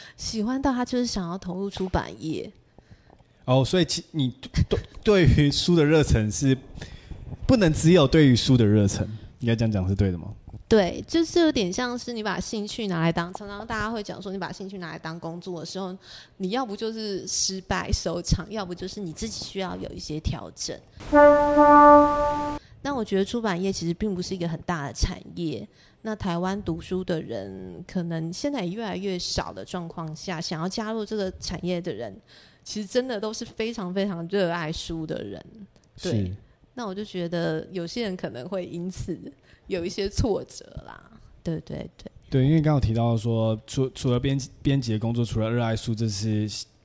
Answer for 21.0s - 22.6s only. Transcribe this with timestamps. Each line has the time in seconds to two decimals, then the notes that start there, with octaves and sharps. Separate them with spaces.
21.13 D4
21.56 D4